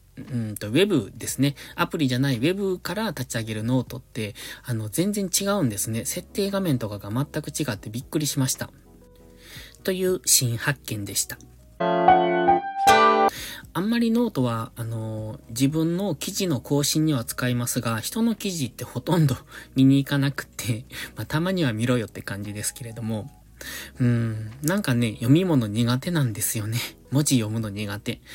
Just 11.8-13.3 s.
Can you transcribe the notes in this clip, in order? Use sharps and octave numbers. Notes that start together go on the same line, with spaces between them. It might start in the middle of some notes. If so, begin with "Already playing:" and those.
Already playing: F3 A3 C#4
F#5
G5
A3 D4 G4 B4 G5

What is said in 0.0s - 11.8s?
うんと、ウェブですね。アプリじゃないウェブから立ち上げるノートって、あの、全然違うんですね。設定画面とかが全く違ってびっくりしました。という新発見でした。